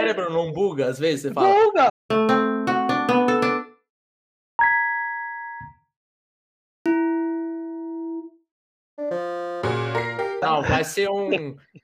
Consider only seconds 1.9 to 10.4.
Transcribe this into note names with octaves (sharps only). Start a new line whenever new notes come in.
A3
C4
F#4
D4
B3
A4
D4
A#5 G#6 B6
E4
D4
F3
A#2 C#3 F#4
A#2 A#4 C7
G4 A#4